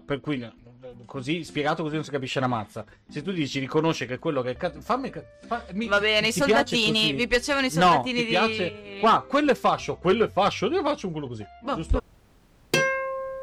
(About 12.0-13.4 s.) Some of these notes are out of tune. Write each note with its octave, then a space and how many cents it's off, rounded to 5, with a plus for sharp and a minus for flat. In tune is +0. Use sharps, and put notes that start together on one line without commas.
C5 +30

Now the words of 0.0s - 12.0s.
Per cui, così, spiegato così non si capisce una mazza. Se tu dici riconosce che quello che è cat- fammi, fa- mi- Va bene, i soldatini, vi piacevano i No, soldatini ti di... piace? Qua, quello è fascio, quello è fascio, io faccio un quello così. Boh, giusto?